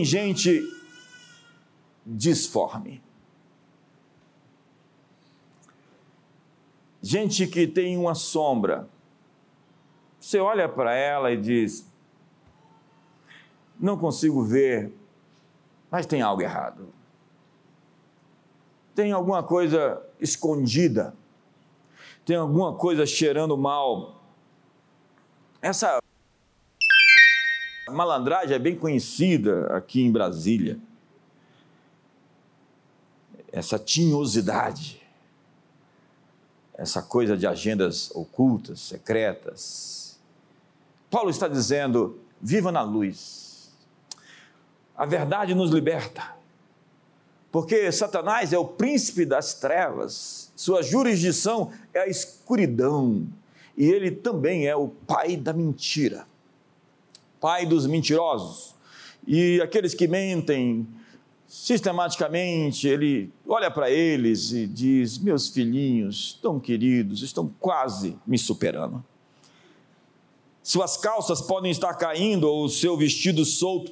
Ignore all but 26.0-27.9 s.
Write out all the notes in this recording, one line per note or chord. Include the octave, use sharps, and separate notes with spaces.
E7
G6
D7
C7
A#6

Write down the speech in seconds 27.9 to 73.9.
malandragem é bem conhecida aqui em Brasília. Essa tinhosidade essa coisa de agendas ocultas, secretas. Paulo está dizendo: viva na luz. A verdade nos liberta. Porque Satanás é o príncipe das trevas, sua jurisdição é a escuridão, e ele também é o pai da mentira, pai dos mentirosos. E aqueles que mentem, sistematicamente ele olha para eles e diz: Meus filhinhos, tão queridos, estão quase me superando. Suas calças podem estar caindo ou o seu vestido solto